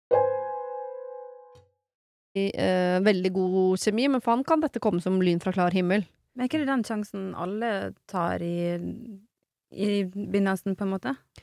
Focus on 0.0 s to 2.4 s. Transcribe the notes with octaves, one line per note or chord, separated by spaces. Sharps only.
B4 C5 G#5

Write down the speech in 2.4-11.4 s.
eh, veldig god kjemi, men for han kan dette komme som lyn fra klar himmel. Men er ikke det den sjansen alle tar i, i begynnelsen, på en måte?